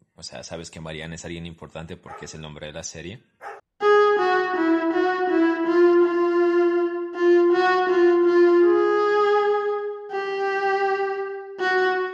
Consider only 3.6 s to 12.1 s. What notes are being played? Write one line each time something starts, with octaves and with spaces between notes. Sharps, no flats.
G#4
F#4
E4
F#4
E4
F4
F4
F4
F#4
F4
F4
G#4
G4
F#4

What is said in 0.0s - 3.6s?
O sea, sabes que Marianne es alguien importante porque es el nombre de la serie